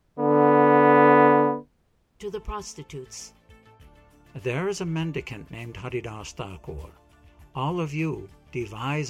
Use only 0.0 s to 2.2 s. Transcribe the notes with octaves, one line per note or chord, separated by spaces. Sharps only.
D3 B3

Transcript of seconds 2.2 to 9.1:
to the prostitutes, There is a mendicant named Haridas Thakur. All of you devise